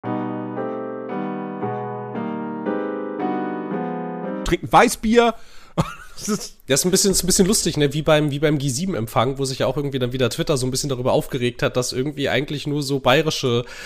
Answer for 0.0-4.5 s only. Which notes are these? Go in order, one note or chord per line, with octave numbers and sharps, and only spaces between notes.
B2 G3 B3 D#4
A3 C4 D#4 G4
D#3 G3 B3
B2 G#3 B3
D#3 G3 A#3 D#4
G#3 C4 D#4 G4 B4
D3 G3 B3 D#4 F#4
F3 G#3 B3
G3 C4 D#4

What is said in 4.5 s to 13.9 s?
trinken Weißbier. Das ist, ein bisschen, ist ein bisschen lustig, ne? Wie beim, wie beim G7-Empfang, wo sich ja auch irgendwie dann wieder Twitter so ein bisschen darüber aufgeregt hat, dass irgendwie eigentlich nur so bayerische,